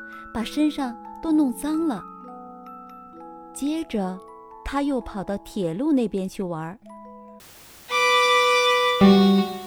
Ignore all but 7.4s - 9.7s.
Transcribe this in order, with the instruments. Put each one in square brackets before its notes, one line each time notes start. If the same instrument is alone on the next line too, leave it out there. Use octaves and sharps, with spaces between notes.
[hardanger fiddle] B4 D6
[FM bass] G3 [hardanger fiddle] F#4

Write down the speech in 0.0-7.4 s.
把身上都弄脏了。接着，他又跑到铁路那边去玩，